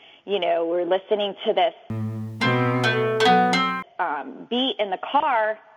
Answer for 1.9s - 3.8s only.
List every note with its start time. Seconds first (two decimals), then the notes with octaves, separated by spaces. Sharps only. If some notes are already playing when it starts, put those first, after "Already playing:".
Already playing: A2
2.41 B2 C4
2.84 A3
3.20 A3
3.25 F#3 B3
3.53 C4